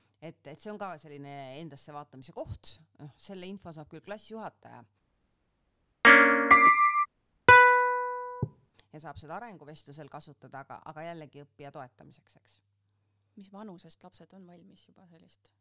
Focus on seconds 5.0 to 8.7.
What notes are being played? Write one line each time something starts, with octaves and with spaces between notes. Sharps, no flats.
A#3 C#4 D4
D6 B6 C7
B4